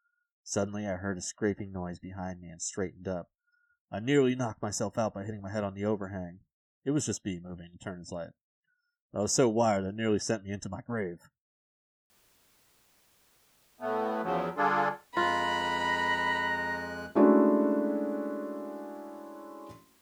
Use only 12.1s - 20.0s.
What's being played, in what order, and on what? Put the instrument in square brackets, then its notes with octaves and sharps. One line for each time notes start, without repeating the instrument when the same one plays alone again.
[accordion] A2 A3 B3
E2 C#3 F3 F#3
D3 G3 D4 F4 G#4 A4
[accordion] F2 G#3 F#6 [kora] F4 [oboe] A#5 [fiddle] B5
[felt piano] G#3 A3 C#4 D4 E4 F#4